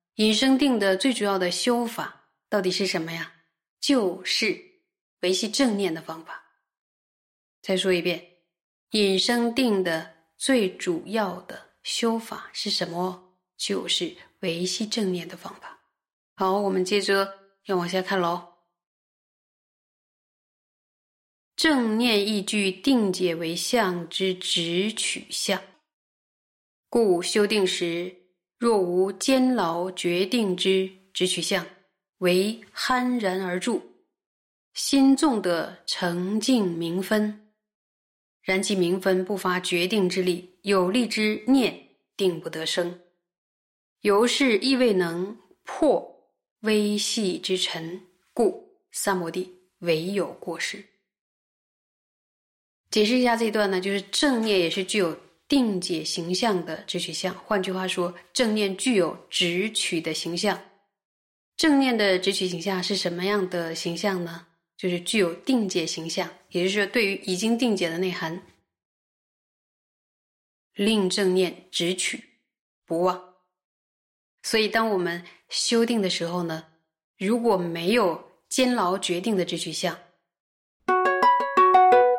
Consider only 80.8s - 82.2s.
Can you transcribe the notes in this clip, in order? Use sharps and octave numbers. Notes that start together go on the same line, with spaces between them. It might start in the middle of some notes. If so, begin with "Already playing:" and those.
F#4
C#5
B5
C#5
F#4
F#5
B4